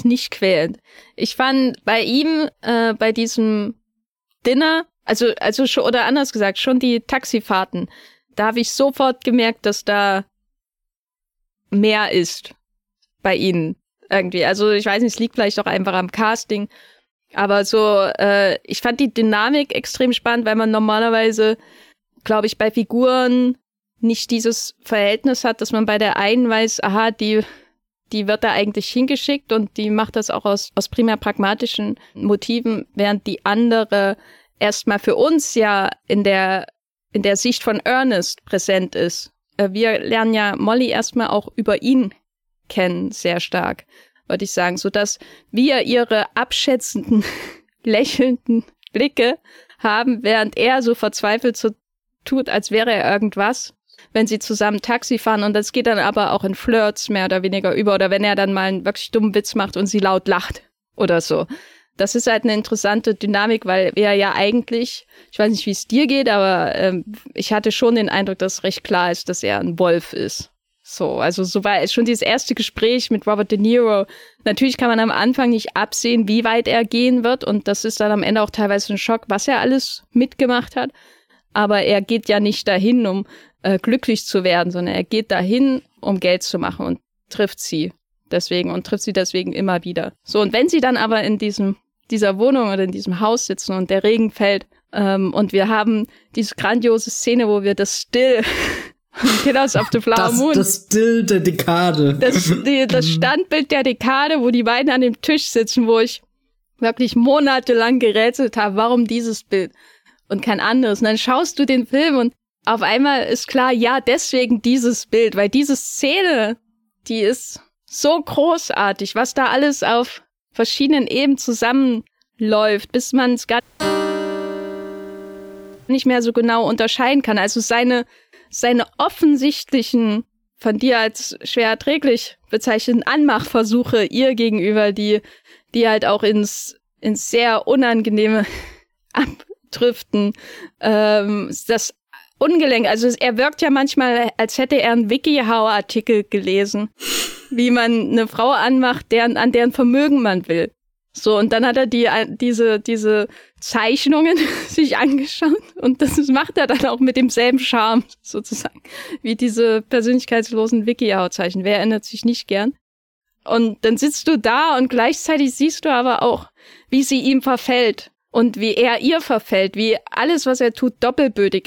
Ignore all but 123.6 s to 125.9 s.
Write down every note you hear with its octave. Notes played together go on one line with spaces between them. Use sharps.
G3 D4 D#4